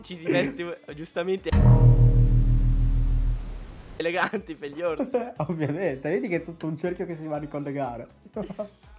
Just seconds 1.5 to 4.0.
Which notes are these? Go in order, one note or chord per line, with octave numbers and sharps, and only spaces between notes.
D#1 B2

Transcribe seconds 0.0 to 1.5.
ci si veste giustamente